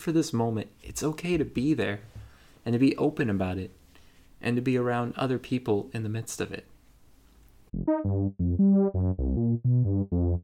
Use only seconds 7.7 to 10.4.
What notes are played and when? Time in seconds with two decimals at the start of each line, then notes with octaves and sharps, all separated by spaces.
7.73 F1
7.87 D#4
8.04 G2
8.39 F2
8.59 G3
8.94 F#2
9.18 C2
9.37 A#2
9.65 B2
9.85 G2
10.12 F2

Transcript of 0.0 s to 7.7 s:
for this moment, it's okay to be there and to be open about it and to be around other people in the midst of it.